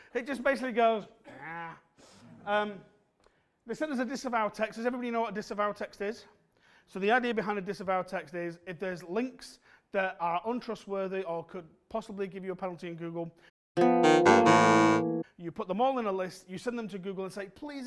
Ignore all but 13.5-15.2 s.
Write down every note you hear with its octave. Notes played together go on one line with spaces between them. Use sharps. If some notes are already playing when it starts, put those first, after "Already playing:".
F3 B3
D#3
G2 A3 A#3
A2 E3